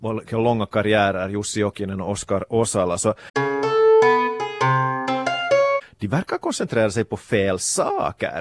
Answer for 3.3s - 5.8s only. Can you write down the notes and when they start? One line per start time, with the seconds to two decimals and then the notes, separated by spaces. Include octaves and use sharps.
3.36 C#3
3.63 A4
4.02 B3
4.40 G#4
4.61 C3
5.08 C4
5.26 F5
5.51 C#5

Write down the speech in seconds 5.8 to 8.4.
de verkar koncentrera sig på fel saker.